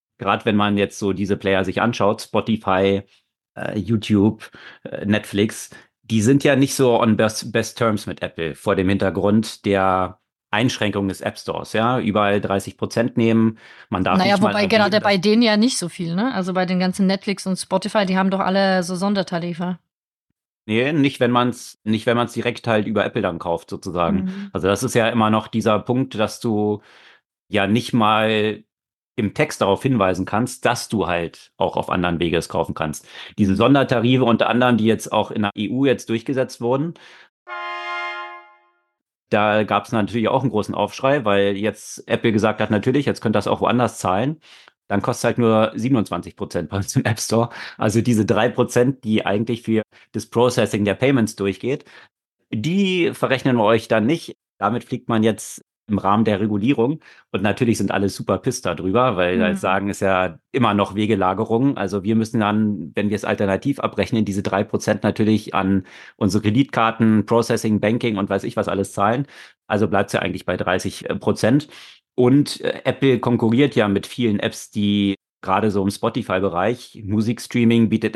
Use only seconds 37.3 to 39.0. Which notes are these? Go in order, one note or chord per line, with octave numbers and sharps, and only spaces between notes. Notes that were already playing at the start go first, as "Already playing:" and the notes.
F4 D#5 F5 G#5 C6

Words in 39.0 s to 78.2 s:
da gab es natürlich auch einen großen Aufschrei, weil jetzt Apple gesagt hat, natürlich, jetzt könnt ihr das auch woanders zahlen. Dann kostet halt nur 27 Prozent bei uns im App Store. Also diese drei Prozent, die eigentlich für das Processing der Payments durchgeht, die verrechnen wir euch dann nicht. Damit fliegt man jetzt im Rahmen der Regulierung. Und natürlich sind alle super pisst darüber, weil mhm. sagen, ist ja immer noch Wegelagerung. Also wir müssen dann, wenn wir es alternativ abrechnen, diese drei Prozent natürlich an unsere Kreditkarten, Processing, Banking und weiß ich was alles zahlen. Also bleibt es ja eigentlich bei 30 äh, Prozent. Und äh, Apple konkurriert ja mit vielen Apps, die gerade so im Spotify-Bereich, Musikstreaming bietet